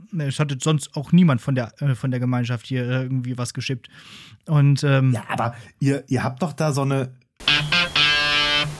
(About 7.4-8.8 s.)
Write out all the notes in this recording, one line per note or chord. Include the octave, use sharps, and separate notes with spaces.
D3
F3
D3